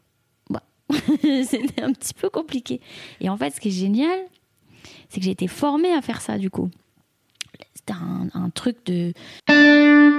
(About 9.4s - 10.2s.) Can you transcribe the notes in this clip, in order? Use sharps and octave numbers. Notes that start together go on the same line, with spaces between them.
D4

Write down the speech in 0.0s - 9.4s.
bah, c'était un petit peu compliqué. Et en fait ce qui est génial, c'est que j'ai été formée à faire ça du coup. C'était un, truc de...